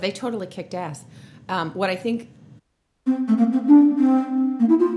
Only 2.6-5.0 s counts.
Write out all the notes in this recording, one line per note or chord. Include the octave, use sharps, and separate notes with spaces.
C4
A3
A#3
C4
D4
C4
A#3
E4
F4